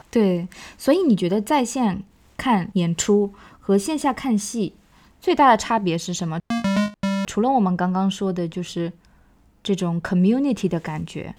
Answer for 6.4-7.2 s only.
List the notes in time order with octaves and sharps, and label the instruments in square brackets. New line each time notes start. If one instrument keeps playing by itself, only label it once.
[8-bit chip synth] A#3
G3
G#3
G3